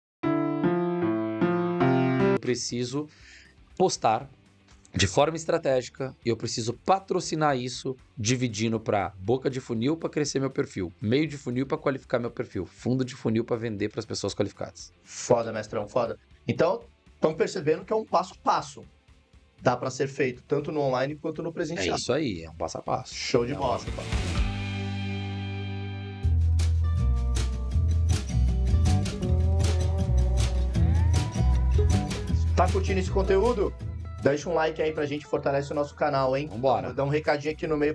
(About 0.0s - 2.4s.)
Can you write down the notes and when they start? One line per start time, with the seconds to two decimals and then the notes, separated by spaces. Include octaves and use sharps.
0.23 D3 E4
0.64 F3
1.02 A2
1.41 F3
1.80 C3 F4
2.20 G3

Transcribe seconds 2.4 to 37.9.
preciso postar de forma estratégica e eu preciso patrocinar isso, dividindo para boca de funil para crescer meu perfil, meio de funil para qualificar meu perfil, fundo de funil para vender para as pessoas qualificadas. Foda, mestrão, foda. Então, estão percebendo que é um passo a passo. Dá pra ser feito tanto no online quanto no É presencial. isso aí, é um passo a passo. Show de É um bola. passo. Tá curtindo esse conteúdo? Deixa um like aí pra gente fortalece o nosso canal, hein? Vambora. Dá um recadinho aqui no meio